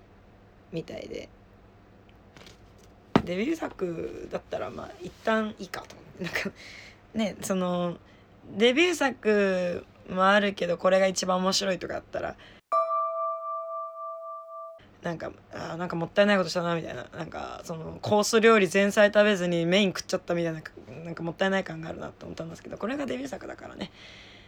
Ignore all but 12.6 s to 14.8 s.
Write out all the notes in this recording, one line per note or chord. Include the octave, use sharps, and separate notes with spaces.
E5 D6